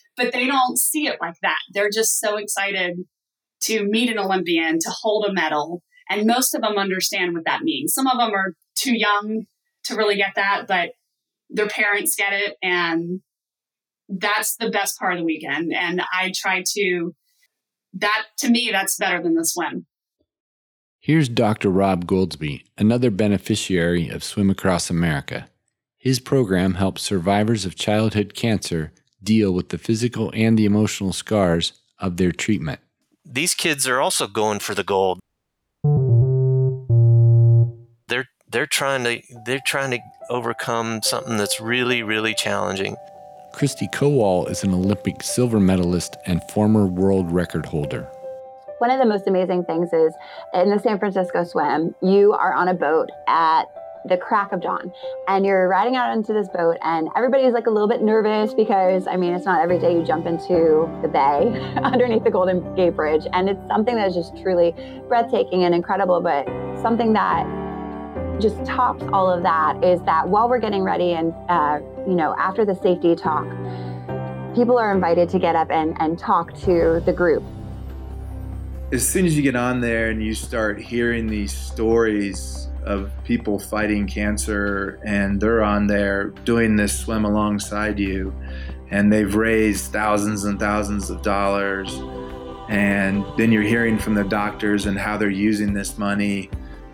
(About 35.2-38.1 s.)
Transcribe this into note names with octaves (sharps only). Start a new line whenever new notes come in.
D3
C3
A#2
C3
A#2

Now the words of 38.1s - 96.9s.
They're they're trying to they're trying to overcome something that's really really challenging. Kristy Kowal is an Olympic silver medalist and former world record holder. One of the most amazing things is in the San Francisco swim, you are on a boat at the crack of dawn and you're riding out into this boat and everybody's like a little bit nervous because i mean it's not every day you jump into the bay underneath the golden gate bridge and it's something that is just truly breathtaking and incredible but something that just tops all of that is that while we're getting ready and uh, you know after the safety talk people are invited to get up and, and talk to the group as soon as you get on there and you start hearing these stories of people fighting cancer and they're on there doing this swim alongside you and they've raised thousands and thousands of dollars and then you're hearing from the doctors and how they're using this money.